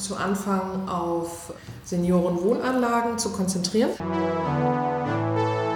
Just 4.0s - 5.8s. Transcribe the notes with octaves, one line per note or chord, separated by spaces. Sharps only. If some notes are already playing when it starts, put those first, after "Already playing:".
Already playing: F#2 E3
E4
E2 D3 B3
A2 E3 D4
A4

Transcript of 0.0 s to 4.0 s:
zu Anfang auf Seniorenwohnanlagen zu konzentrieren.